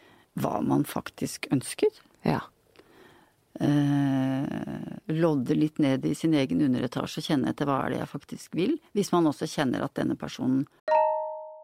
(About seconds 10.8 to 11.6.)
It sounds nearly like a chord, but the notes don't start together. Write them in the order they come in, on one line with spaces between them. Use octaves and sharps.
D#5 A#5 A5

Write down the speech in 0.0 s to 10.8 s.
hva man faktisk ønsker. Ja. eh, lodde litt ned i sin egen underetasje og kjenne etter hva er det jeg faktisk vil. Hvis man også kjenner at denne personen